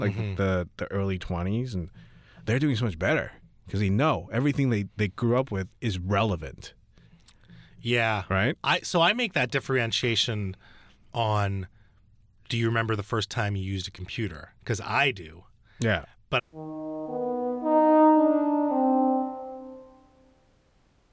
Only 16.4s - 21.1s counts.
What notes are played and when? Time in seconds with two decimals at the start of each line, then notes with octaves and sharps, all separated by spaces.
16.55 D#3
17.08 B3
17.63 D#4
18.18 D4
18.71 C4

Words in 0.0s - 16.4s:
like Mm-hmm. the the early twenties, and they're doing so much better because they know everything they they grew up with is relevant, Yeah. right? I so I make that differentiation on do you remember the first time you used a computer? Because I do. Yeah. But